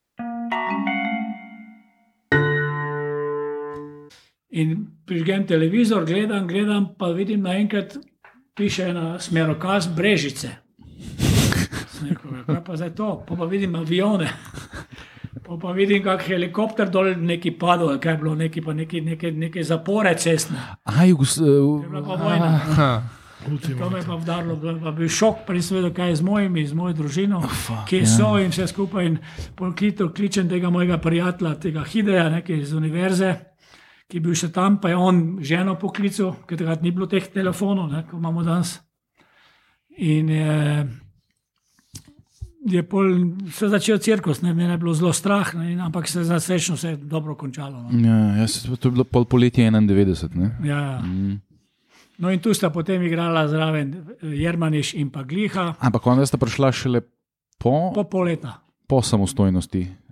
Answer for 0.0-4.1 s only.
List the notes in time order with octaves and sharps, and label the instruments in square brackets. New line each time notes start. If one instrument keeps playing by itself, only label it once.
[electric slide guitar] A#3
[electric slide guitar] F#4 E5 A#5 [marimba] F#5 A5 D6
[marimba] G3 G#3 C#4
[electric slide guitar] F5 F#5
[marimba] A3
[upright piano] D3 F#6 A#6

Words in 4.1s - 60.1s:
In prižgem televizor, gledam, gledam, pa vidim naenkrat piše na smerokaz Brežice. Rekel, "Ja, kaj pa zdaj to, pa, pa vidim avione. Pa, pa vidim, kako helikopter dol neki padel, kaj je bilo, neki, pa neki, neke, neke zapore cestne. A, Jugos, Je bila pa vojna. Aha. To me je pa vdarilo, da je bil šok, vedel, kaj je z mojimi, z mojo družino, fuck, kje ja. so in vse skupaj. In polkito kličem tega mojega prijatelja, tega Hideja, nekaj iz univerze, ki je bil še tam, pa je on ženo poklical, ker takrat ni bilo teh telefonov, ne, kot imamo danes. In je, je pol, se začel cirkus, ne, mene je bilo zelo strah, ne, in, ampak se za srečno se je dobro končalo. No. Ja, jaz, to je bilo pol poletje 91. Ne? Ja. Mm. No in tu sta potem igrala zraven eh, Jermaniš in pa Gliha, Ampak onda sta prišla šele po, po po, pol leta. po samostojnosti.